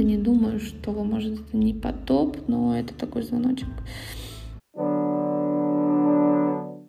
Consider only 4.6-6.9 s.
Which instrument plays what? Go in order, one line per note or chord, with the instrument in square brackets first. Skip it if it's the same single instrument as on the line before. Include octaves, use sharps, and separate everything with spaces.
[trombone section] D3 F#3 B3 D4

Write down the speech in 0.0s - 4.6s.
Не думаю, что, может, это не потоп, но это такой звоночек